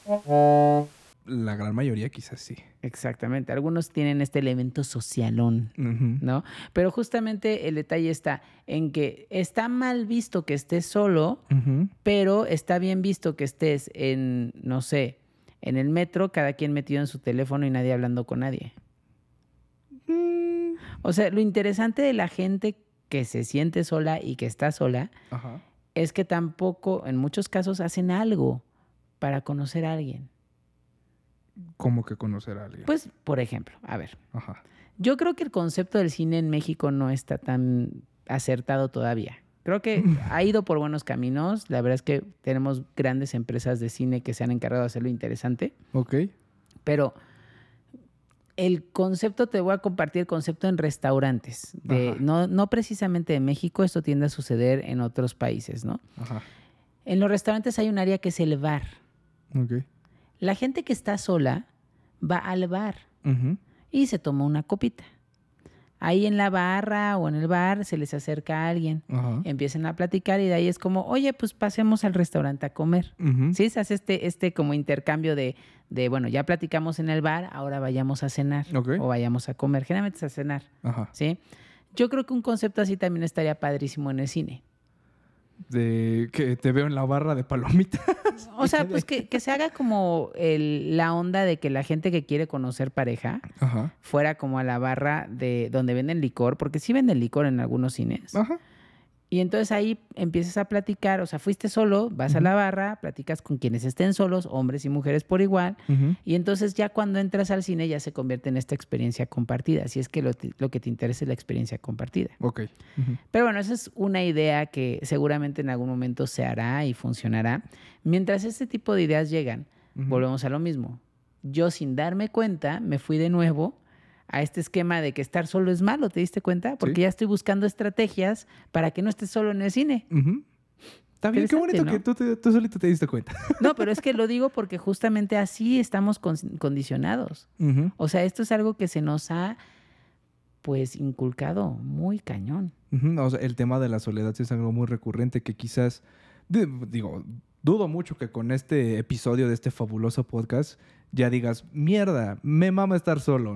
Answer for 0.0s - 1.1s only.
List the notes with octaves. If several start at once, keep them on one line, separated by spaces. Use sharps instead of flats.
G#3
D3